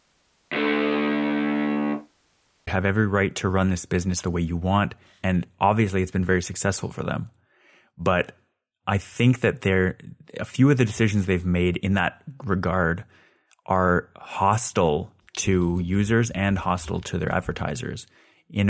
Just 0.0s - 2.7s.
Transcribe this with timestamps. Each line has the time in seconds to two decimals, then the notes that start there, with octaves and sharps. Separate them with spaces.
0.52 D2 D3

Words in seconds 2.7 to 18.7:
have every right to run this business the way you want, and obviously, it's been very successful for them. But I think that there, a few of the decisions they've made in that regard are hostile to users and hostile to their advertisers in